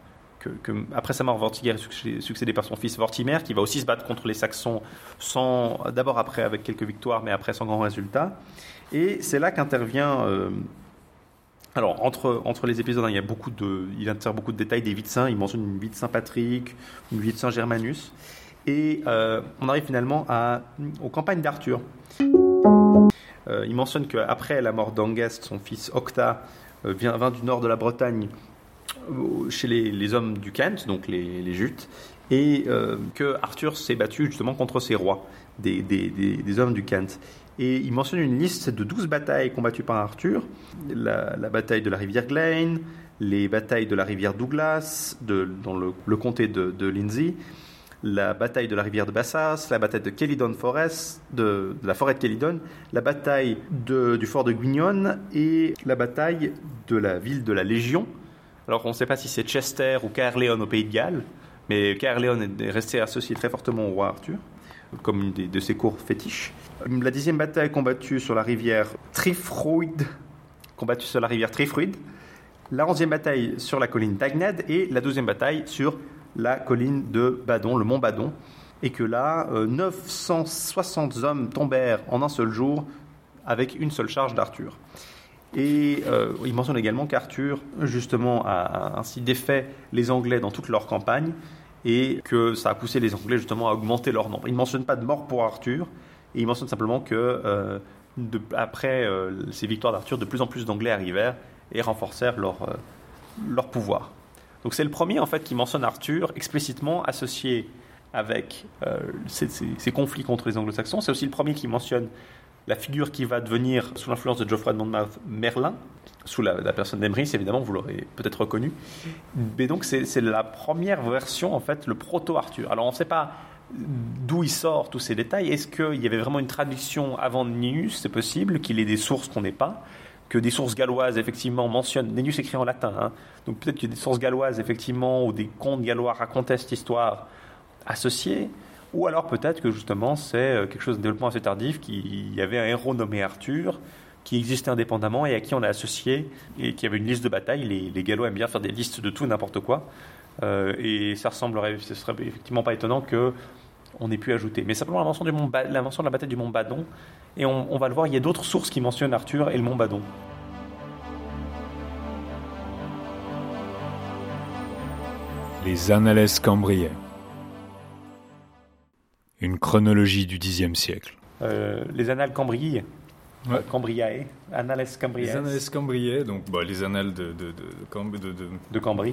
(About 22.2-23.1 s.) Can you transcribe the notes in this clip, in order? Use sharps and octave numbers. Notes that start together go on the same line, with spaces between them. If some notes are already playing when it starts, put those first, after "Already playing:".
Already playing: C#4
F#4
G#3
G#3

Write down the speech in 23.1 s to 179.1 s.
Euh, il mentionne qu'après la mort d'Angest, son fils Octa euh, vient, vint du nord de la Bretagne chez les, les hommes du Kent, donc les, les Jutes, et euh, que Arthur s'est battu justement contre ces rois, des, hommes du Kent. Et il mentionne une liste de 12 batailles combattues par Arthur, la, bataille de la rivière Glane, les batailles de la rivière Douglas, dans le, comté de, de Lindsey, la bataille de la rivière de Bassas, la bataille de Kelidon Forest, de, la forêt de Kelidon, la bataille du fort de Guignon et la bataille de la ville de la Légion. Alors on ne sait pas si c'est Chester ou Caerleon au pays de Galles, mais Caerleon est resté associé très fortement au roi Arthur, comme une de ses cours fétiches. La dixième bataille combattue sur la rivière Trifruid, combattue sur la rivière la onzième bataille sur la colline d'Agnad et la douzième bataille sur la colline de Badon, le mont Badon, et que là, euh, 960 hommes tombèrent en un seul jour avec une seule charge d'Arthur. Et euh, il mentionne également qu'Arthur, justement, a ainsi défait les Anglais dans toute leur campagne et que ça a poussé les Anglais justement à augmenter leur nombre. Il ne mentionne pas de mort pour Arthur, et il mentionne simplement que euh, après euh, ces victoires d'Arthur, de plus en plus d'Anglais arrivèrent et renforcèrent leur, euh, leur pouvoir. Donc c'est le premier en fait qui mentionne Arthur explicitement associé avec ces conflits contre les Anglo-Saxons. C'est aussi le premier qui mentionne la figure qui va devenir, sous l'influence de Geoffroy de Monmouth, Merlin, sous la, personne d'Emrys, évidemment, vous l'aurez peut-être reconnu. Mais donc, c'est la première version, en fait, le proto-Arthur. Alors, on ne sait pas d'où il sort tous ces détails. Est-ce qu'il y avait vraiment une traduction avant Ninus? C'est possible qu'il ait des sources qu'on n'ait pas que des sources galloises, effectivement, mentionnent. Nennius écrit en latin, hein. donc peut-être que des sources galloises, effectivement, ou des contes gallois racontaient cette histoire associée. Ou alors peut-être que justement c'est euh, quelque chose de développement assez tardif, qu'il y avait un héros nommé Arthur qui existait indépendamment et à qui on a associé et qui avait une liste de batailles. Les, les Gallois aiment bien faire des listes de tout n'importe quoi. Euh, et ça ressemblerait, ce serait effectivement pas étonnant que on ait pu ajouter. Mais simplement la mention, du mont mention de la bataille du Mont Badon, et on, on va le voir, il y a d'autres sources qui mentionnent Arthur et le Mont Badon. Les Annales Cambriae. Une chronologie du Xe siècle. Euh, les Annales Cambriae. Ouais. Cambriae. Annales Cambriae. Les Annales Cambriae, donc bah, les annales de, de, de, de, de, De Cambrie.